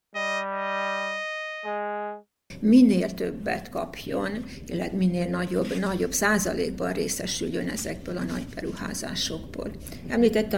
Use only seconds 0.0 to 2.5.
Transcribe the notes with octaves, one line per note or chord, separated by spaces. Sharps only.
G3 D#5
D#5
G#3